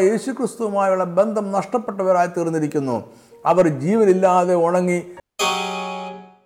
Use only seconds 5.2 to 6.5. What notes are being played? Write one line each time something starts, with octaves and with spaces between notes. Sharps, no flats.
F#3 C#4 G4 G#4 C#5 D#5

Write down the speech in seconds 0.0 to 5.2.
യേശുക്രിസ്തുവുമായുള്ള ബന്ധം നഷ്ടപ്പെട്ടവരായി തീർന്നിരിക്കുന്നു. അവർ ജീവനില്ലാതെ ഉണങ്ങി